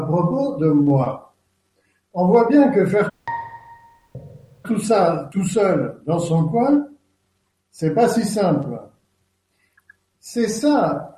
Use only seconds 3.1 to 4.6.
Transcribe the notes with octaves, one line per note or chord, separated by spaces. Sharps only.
A#5